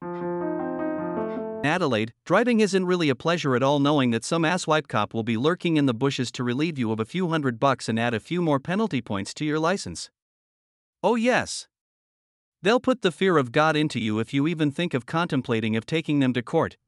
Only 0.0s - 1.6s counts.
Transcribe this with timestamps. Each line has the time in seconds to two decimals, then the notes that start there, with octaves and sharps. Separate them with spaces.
0.02 F3
0.21 F3
0.41 D#4
0.59 C4
0.79 D#4
0.98 F3
1.17 A3
1.36 A3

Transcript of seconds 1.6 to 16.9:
Adelaide, driving isn't really a pleasure at all knowing that some asswipe cop will be lurking in the bushes to relieve you of a few hundred bucks and add a few more penalty points to your license. Oh, yes. They'll put the fear of God into you if you even think of contemplating of taking them to court,